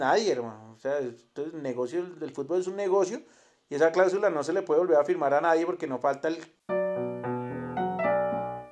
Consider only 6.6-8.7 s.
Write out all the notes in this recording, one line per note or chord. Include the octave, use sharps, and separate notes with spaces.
F#3 D5
B2
B2
E1
F#3 F#5
E5
B1 D5
B1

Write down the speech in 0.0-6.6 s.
nadie, hermano. O sea, el negocio del fútbol es un negocio, y esa cláusula no se le puede volver a firmar a nadie porque no falta el